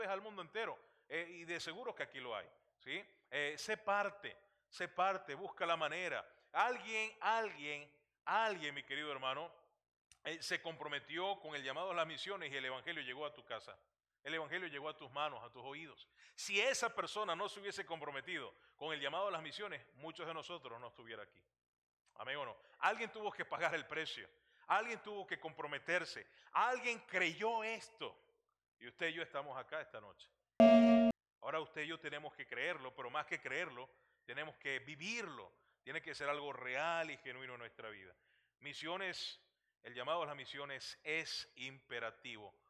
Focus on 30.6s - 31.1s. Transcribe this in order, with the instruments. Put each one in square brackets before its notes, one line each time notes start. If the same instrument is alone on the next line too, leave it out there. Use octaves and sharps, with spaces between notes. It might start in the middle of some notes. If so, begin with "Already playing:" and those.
Already playing: [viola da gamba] A#3 [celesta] C#5 E5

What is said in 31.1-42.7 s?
Ahora usted y yo tenemos que creerlo, pero más que creerlo, tenemos que vivirlo. Tiene que ser algo real y genuino en nuestra vida. Misiones, el llamado a las misiones es imperativo.